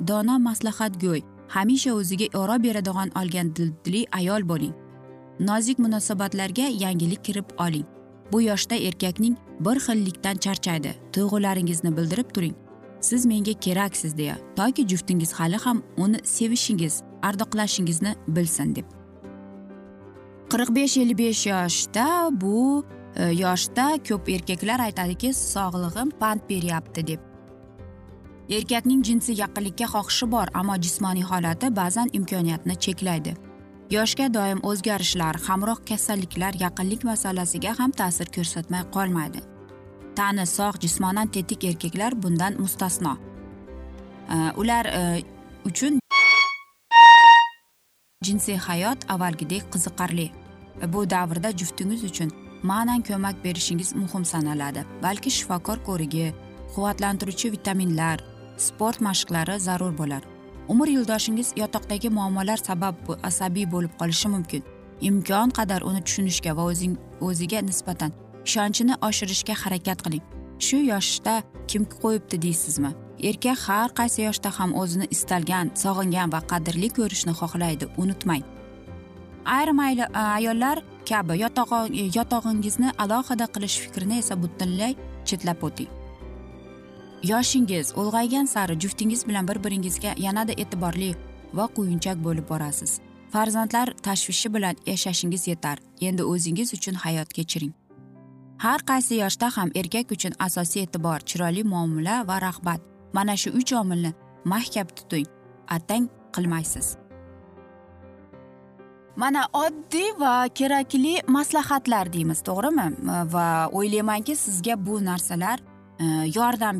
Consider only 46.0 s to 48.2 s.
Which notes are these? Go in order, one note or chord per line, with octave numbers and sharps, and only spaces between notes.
C#6
A#5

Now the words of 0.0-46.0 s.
dono maslahatgo'y hamisha o'ziga oro beradigan olgan dildli ayol bo'ling. Nozik munosabatlarga yangilik kirib oling. Bu yoshda erkakning bir xillikdan charchaydi. Tuyg'ularingizni bildirib turing. Siz menga keraksiz deya. Toki juftingiz hali ham uni sevishingiz ardoqlashingizni bilsin deb. Qirq besh ellik besh yoshda bu e, yoshda ko'p erkaklar aytadiki sog'lig'im pand beryapti deb. Erkakning jinsiy yaqinlikka xohishi bor ammo jismoniy holati ba'zan imkoniyatni cheklaydi. Yoshga doim o'zgarishlar hamroh kasalliklar yaqinlik masalasiga ham ta'sir ko'rsatmay qolmaydi. Tani sog' jismonan tetik erkaklar bundan mustasno. Ular e, uchun